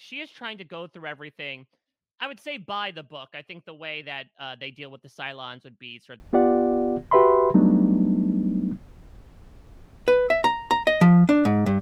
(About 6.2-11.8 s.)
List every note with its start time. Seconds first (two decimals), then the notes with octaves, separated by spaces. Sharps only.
6.33 B3 F4 G4 D5 F#5
7.11 F#4 G4 B4 E5 B5 C6
7.54 F#3 G3 A3 B3 D4 D#4
10.08 B4
10.30 E5
10.44 A#5
10.71 A#5
10.87 D#5
11.01 F3
11.29 D4
11.45 G#2
11.66 G2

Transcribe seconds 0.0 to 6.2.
she is trying to go through everything. I would say by the book. I think the way that uh, they deal with the Cylons would be sort of